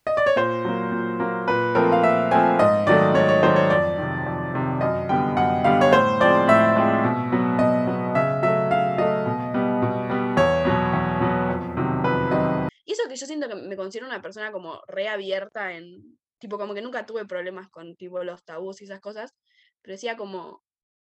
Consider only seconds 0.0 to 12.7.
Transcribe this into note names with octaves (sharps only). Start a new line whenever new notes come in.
D#5
D5
C#5
A#2 C5
F#3 A#3
A#2
F#3 A#3
A#2 B4
F3 A3 C4 A#4
F5
A#2 E5
F3 A3 C4 G#5
G#2 D#5
D#3 F#3 A3 D5
G#2 C#5
C#5
D#3 F#3 A3 C5
C#5
F2 D5
C3 D#3
F2
C3 D#3
F#2 D#5
D3 G3 B3 G5
F#2 F#5
D3 G3 B3 F5
C#5
A2 C5
F3 G#3 C4 D5
A2 E5
F3 G#3 C4
B2
F#3 B3
B2 D#5
F#3 B3
C#3 E5
F#3 A3 E5
C#3 F5
F#3 A3 D#5
B2
G3 B3
B2
G3 B3
E2 C#5
B2 F#3 B3
E2
B2 F#3 B3
F2
C3 D#3 F#3
F2 B4
C3 D#3 F#3 D#5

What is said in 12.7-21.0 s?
y eso que yo siento que me considero una persona como reabierta en, tipo, como que nunca tuve problemas con tipo los tabús y esas cosas, pero decía como,